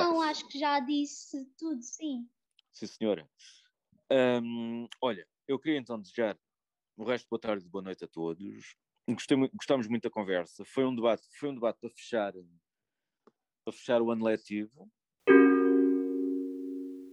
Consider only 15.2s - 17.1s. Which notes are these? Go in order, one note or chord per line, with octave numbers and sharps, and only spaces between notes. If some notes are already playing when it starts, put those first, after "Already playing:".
C#4 D4 F#4 G4 A#4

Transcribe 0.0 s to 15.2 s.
Não, acho que já disse tudo, sim. Sim, senhora. Um, olha, eu queria então desejar o resto de boa tarde e boa noite a todos. Gostei, gostamos muito da conversa. Foi um debate, foi um debate para fechar, para fechar o ano letivo,